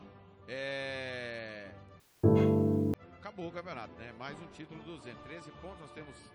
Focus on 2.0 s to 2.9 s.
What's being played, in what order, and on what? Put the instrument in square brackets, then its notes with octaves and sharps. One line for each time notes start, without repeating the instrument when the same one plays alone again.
[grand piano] G2 D3 A3 E4 G4